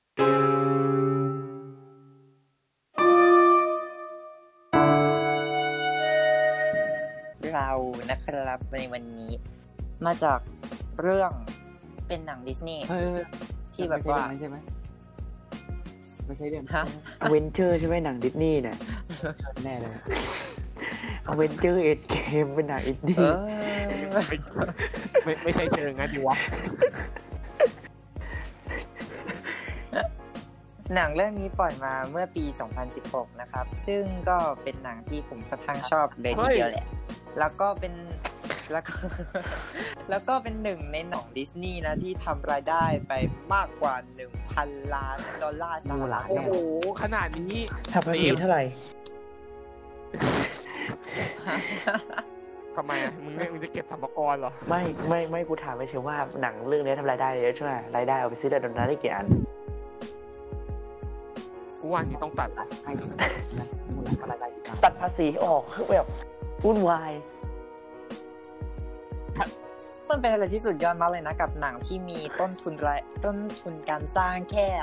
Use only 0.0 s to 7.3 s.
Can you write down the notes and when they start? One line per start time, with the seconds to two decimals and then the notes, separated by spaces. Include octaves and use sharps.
0.19 C#3 G4 G#4 C5 E6
2.98 F4 D5 D#5
4.73 D3 E4 F#5
5.99 D#5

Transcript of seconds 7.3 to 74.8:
เรานะครับในวันนี้มาจากเรื่องเป็นหนังดิสนีย์เฮ้ยที่แบบไม่ใช่ว่าเรื่องนั้นใช่ไหมไม่ใช่เรื่องฮะอเวนเจอร์ใช่ไหมหนังดิสนีย์เนี่ยแน่เลย อเวนเจอร์ Endgame เป็นหนังดิสนีเอ อไม่ไม่ใช่เชิงงั้นดิวะหนังเรื่องนี้ปล่อยมาเมื่อปี 2016 นะครับ ซึ่งก็เป็นหนังที่ผมค่อนข้างชอบเลยทีเดียวแหละ แล้วก็เป็นแล้วก็แล้วก็เป็นหนึ่งในหนังดิสนีย์นะที่ทำรายได้ไปมากกว่า 1,000 ล้านดอลลาร์สหรัฐโอ้โห ขนาดนี้ทำภาษีเท่าไหร่ทำไมอะมึงไม่มึงจะเก็บสัมภาระเหรอ ไม่ไม่ไม่กูถามไม่เชื่อว่าหนังเรื่องนี้ทำรายได้เยอะใช่ไหมรายได้เอาไปซื้อดาดนาได้กี่อันกูว่านี่ต้องตัดละใครนะมูลค่าอะไรได้ดีมากตัดภาษีออกคือแบบวุ่นวายมันเป็นอะไรที่สุดยอดมากเลยนะกับหนังที่มีต้นทุนรายต้นทุนการสร้างแค่